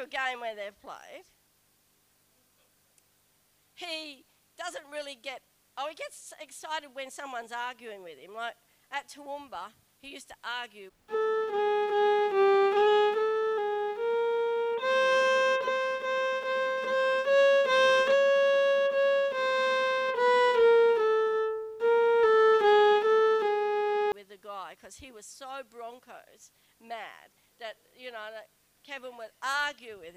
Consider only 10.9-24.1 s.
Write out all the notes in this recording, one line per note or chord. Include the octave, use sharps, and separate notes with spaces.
A4
G#4
G#4
G4
G#4
A4
G#4
A#4
C5
C5
C5
C5
C5
C#5
C5
C#5
C#5
C5
B4
A#4
A4
A#4
A4
G#4
A4
G#4